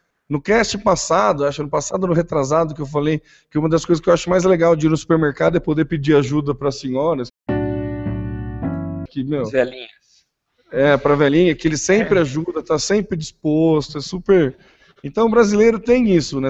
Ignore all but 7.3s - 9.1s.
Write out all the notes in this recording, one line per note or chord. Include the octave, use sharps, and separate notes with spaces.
B1 A2 F#3 A3 D4 F#4
B1 A2 F#3 A3
F#1 F#2 E3 B3 C#4 E4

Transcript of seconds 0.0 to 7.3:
no cast passado, acho no passado, no retrasado, que eu falei que uma das coisas que eu acho mais legal de ir no supermercado é poder pedir ajuda para senhoras,